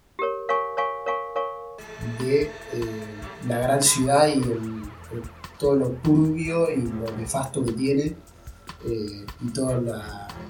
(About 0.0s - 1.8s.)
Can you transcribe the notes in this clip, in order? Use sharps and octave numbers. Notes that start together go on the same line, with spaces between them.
G4 A#4 C#5
A#4 C#5 F5 G#5 C#6
A#4 C#5 F5 G#5 C#6
A#4 C#5 F5 G#5 C#6
A#4 C#5 F5 G#5 C#6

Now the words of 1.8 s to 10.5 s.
de eh, la gran ciudad y el- el- todo lo turbio y lo nefasto que tiene eh, y todo la-